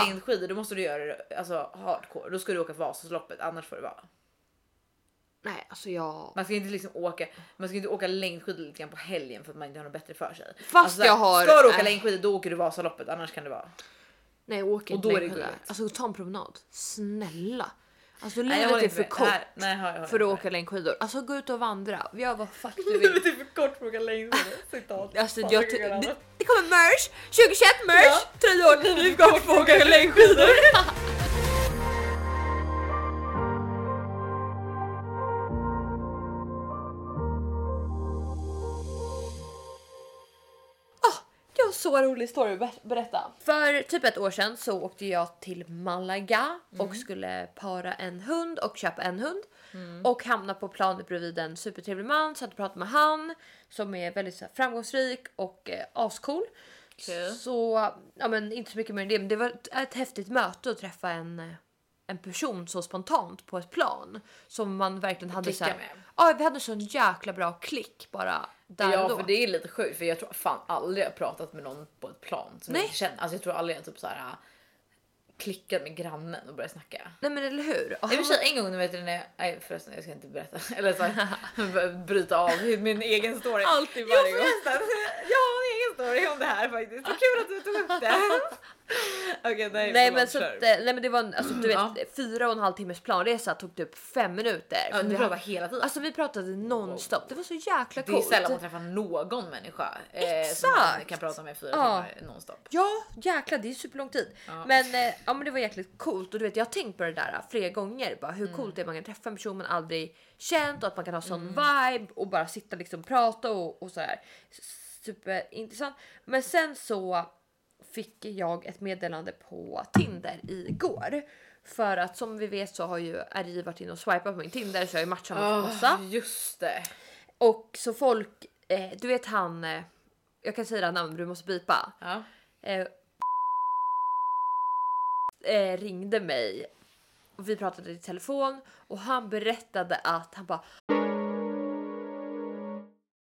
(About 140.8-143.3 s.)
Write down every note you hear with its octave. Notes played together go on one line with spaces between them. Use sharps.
G#3 D4 A#4 B4 C#5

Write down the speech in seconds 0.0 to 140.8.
längdskidor då måste du göra det alltså, hardcore. Då ska du åka Vasaloppet annars får det vara. Nej alltså jag... Man ska inte liksom åka, man ska inte åka längdskidor lite grann på helgen för att man inte har något bättre för sig. Fast Alltså, jag har- Ska du åka äh. längdskidor då åker du Vasaloppet annars kan det vara. Nej jag åker Och inte då är det längdskidor. Alltså ta en promenad. Snälla. Alltså livet är för kort Nej, nej, för att åka längdskidor. Alltså gå ut och vandra. Gör vad fuck du vill. Livet är för kort för att åka längdskidor. Citat. Alltså, jag, det, det kommer merch! 2021 merch! Ja. Tröjor! Nu ska vi få åka längdskidor! så rolig story att ber- berätta. För typ ett år sedan så åkte jag till Malaga och skulle para en hund och köpa en hund. Och hamna på planet bredvid en supertrevlig man, satt och pratade med han som är väldigt så här, framgångsrik och eh, ascool. Okej. Så ja, men inte så mycket mer än det, men det var ett, ett häftigt möte att träffa en, eh, en person så spontant på ett plan som man verkligen hade så här, Ja, vi hade sån jäkla bra klick bara där Ja och då. för det är lite sjukt för jag tror fan aldrig jag pratat med någon på ett plan som Nej. jag inte känner. Alltså jag tror aldrig jag typ så här äh, klickat med grannen och börjat snacka. Nej men eller hur? Och I och för sig en gång, vet du, när jag, nej förresten jag ska inte berätta eller så här, bryta av min egen story. Alltid Jo varje gång. förresten, jag har en egen story om det här faktiskt. Så kul att du tog upp det. Okej nej, Nej men så att, eh, nej men det var en, alltså, du vet Ja. fyra och en halv timmes planresa tog typ fem minuter. Ja, ni hade- hela tiden. Alltså vi pratade nonstop. Det var så jäkla det är coolt. sällan man träffar någon människa eh, som man kan prata med fyra Ja. timmar nonstop. Ja jäklar det är superlång tid. Ja. Men, eh, ja, men det var jäkligt coolt och du vet jag har tänkt på det där eh, flera gånger. Bara Mm. hur coolt det är man kan träffa en person man aldrig känt och att man kan ha sån Mm. vibe och bara sitta liksom prata och, och sådär. Superintressant. Men sen så fick jag ett meddelande på Tinder igår. För att som vi vet så har ju RJ varit inne och swipat på min Tinder så jag har ju matchat med massa. Oh, just det. Och så folk, eh, du vet han, eh, jag kan säga det här namnet du måste bipa. Ja. Eh, eh, ringde mig och vi pratade i telefon och han berättade att han bara